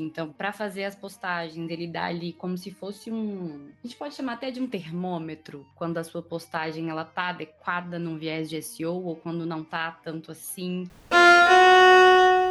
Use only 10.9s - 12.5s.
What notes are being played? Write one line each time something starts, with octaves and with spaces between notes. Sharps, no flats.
F4
F#4